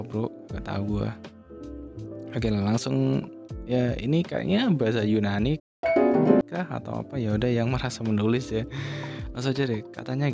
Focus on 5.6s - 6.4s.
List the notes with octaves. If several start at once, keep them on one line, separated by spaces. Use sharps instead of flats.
E5 C#7
B3 C#4 D4 F4 F#4 G#4
C3 D#3 G3 A3 B3
F#3 G#3 A3 C4 D4 F4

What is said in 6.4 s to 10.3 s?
kah atau apa ya udah yang merasa menulis ya langsung aja deh katanya